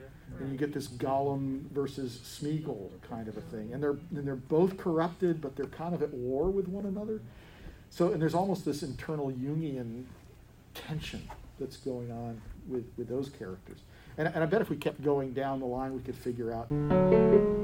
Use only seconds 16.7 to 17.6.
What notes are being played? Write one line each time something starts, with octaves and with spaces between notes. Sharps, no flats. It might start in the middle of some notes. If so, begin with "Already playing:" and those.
Already playing: D3
F#3
A3
G#3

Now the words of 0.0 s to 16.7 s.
And you get this Gollum versus Smeagol kind of a thing, and they're and they're both corrupted, but they're kind of at war with one another. So, and there's almost this internal Jungian tension that's going on with, with those characters. And, and I bet if we kept going down the line, we could figure out,